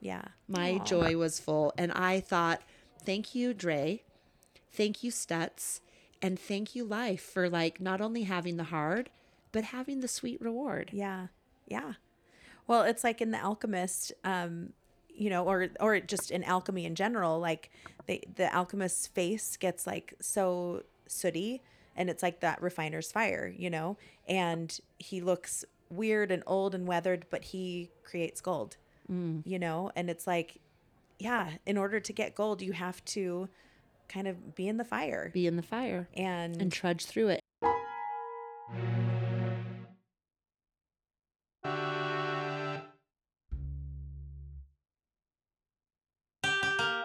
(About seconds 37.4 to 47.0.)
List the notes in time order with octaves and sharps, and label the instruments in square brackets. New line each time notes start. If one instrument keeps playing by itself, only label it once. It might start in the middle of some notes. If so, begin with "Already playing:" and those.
[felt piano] A#4 G#5 B5
[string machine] A#2 F#3
[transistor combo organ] D3 G4 E5 [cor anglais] F#4
[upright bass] C#2
[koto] G4
G4
A#3